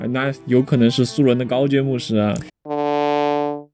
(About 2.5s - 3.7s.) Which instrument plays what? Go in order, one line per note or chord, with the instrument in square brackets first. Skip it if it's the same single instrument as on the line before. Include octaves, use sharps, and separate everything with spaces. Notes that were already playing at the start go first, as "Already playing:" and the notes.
[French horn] D3